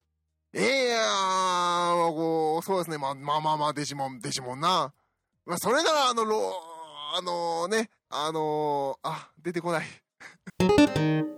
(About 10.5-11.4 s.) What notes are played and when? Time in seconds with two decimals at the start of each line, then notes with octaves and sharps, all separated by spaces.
10.60 F#3
10.69 G#4
10.78 D4
10.87 C4
10.96 D#3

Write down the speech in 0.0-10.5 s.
ええやー、こう、そうですね。ままあまあまあ、デジモン、デジモンな。まあ、それなら、あの、ロあのー、ね、あのー、あ、出てこない。